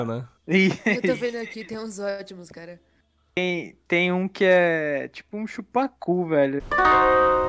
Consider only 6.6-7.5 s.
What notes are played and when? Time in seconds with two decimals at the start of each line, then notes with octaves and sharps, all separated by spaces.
6.71 D5
6.78 F#4
6.85 D#4
6.91 C5